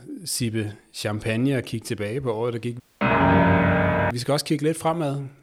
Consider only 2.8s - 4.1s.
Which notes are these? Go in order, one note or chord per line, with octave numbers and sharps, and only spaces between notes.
C2 C3
F#1 F#2
F2
G2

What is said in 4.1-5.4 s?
Vi skal også kigge lidt fremad